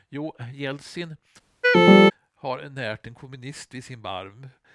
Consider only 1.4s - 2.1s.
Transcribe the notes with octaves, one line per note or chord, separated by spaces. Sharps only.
B4
F3 A4
G3